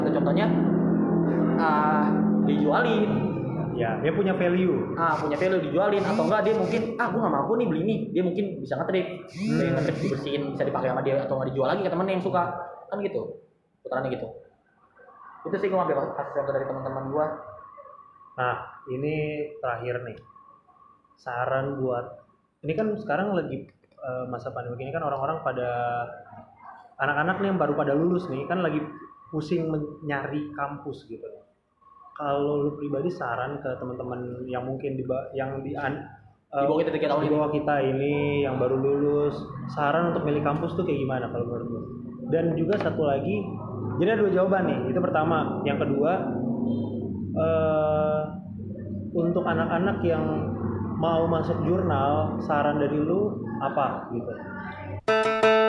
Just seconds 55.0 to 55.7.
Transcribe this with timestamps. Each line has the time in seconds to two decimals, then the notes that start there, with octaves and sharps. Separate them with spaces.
55.08 A3
55.25 A3
55.43 A3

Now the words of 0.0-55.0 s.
satu contohnya ah dijualin Ya, dia punya value. ah punya value dijualin atau enggak dia mungkin ah gue nggak mampu nih beli ini dia mungkin bisa ngetrip Hmm. hmm. ngetrip dibersihin bisa dipakai sama dia atau nggak dijual lagi ke temennya yang suka kan gitu putarannya gitu itu sih gue ngambil contoh dari teman-teman gue Nah, ini terakhir nih. Saran buat ini kan sekarang lagi eh, masa pandemi ini kan orang-orang pada anak-anak nih yang baru pada lulus nih kan lagi pusing nyari kampus gitu. Kalau lu pribadi saran ke teman-teman yang mungkin di yang di an- Di bawah kita tiga tahun di ini. bawah kita ini yang baru lulus, saran untuk milih kampus tuh kayak gimana kalau menurut lu? Dan juga satu lagi, jadi ada dua jawaban nih. Itu pertama, yang kedua eh untuk anak-anak yang mau masuk jurnal, saran dari lu apa gitu?